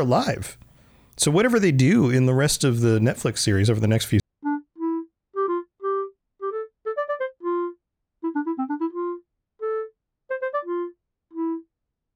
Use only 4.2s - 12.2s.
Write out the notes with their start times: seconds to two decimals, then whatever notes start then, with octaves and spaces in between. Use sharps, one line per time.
4.45 D4
4.78 E4
5.36 G4
5.48 F4
5.82 G4
6.42 G4
6.52 A4
6.86 A4
6.97 D5
7.09 D5
7.20 C5
7.43 F4
8.23 E4
8.35 D4
8.47 E4
8.58 C4
8.69 D4
8.81 E4
8.93 F4
9.62 A4
10.30 C5
10.42 C5
10.54 D5
10.65 F4
11.34 E4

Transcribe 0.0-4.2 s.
alive. So whatever they do in the rest of the Netflix series over the next few